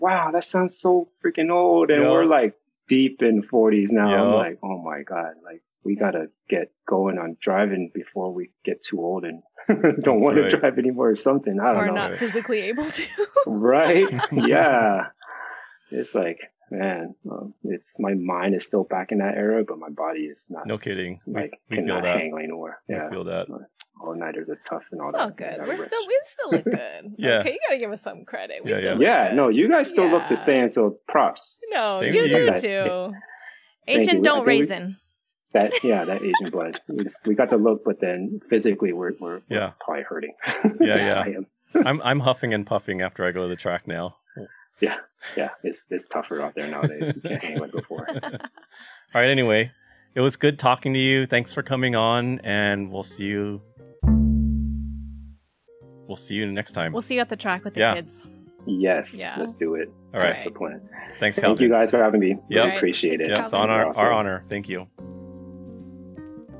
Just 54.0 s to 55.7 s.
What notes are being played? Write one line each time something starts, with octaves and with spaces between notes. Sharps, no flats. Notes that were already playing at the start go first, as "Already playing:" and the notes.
C#2 A3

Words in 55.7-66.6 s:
We'll see you next time. We'll see you at the track with the Yeah. kids. Yes, Yeah. let's do it. All right. That's the plan. Thanks, Thank Calvin. you guys for having me. Yeah. Really appreciate it. Yeah, it's on our, Awesome. our honor. Thank you.